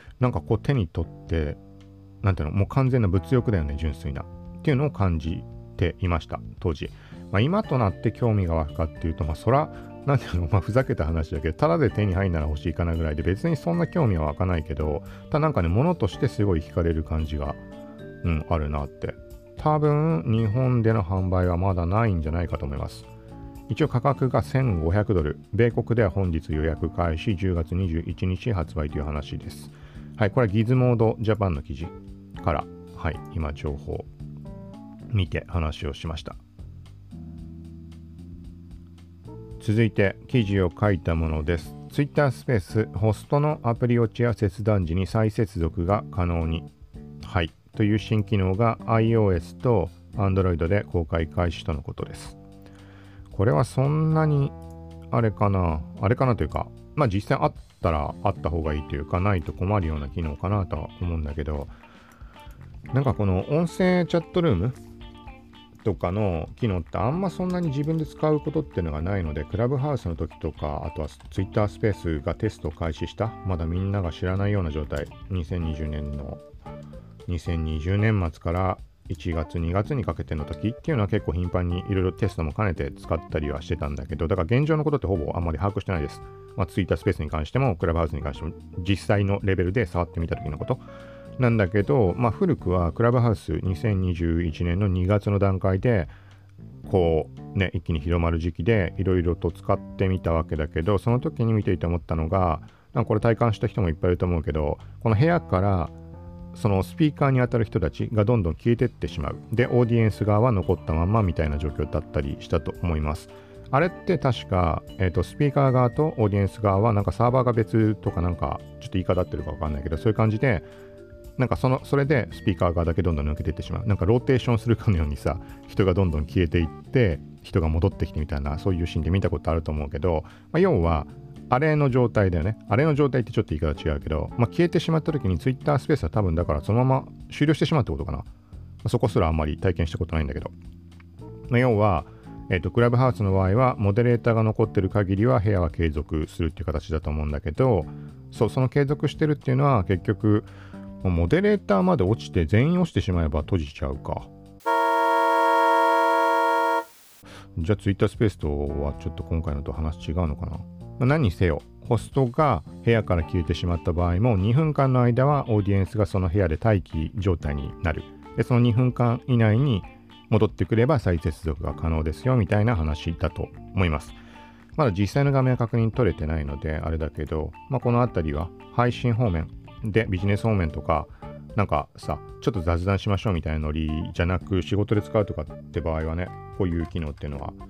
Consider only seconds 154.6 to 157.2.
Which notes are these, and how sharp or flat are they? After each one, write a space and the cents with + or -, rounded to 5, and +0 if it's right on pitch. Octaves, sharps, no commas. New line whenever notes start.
E4 +0 A#4 +0 C#5 -10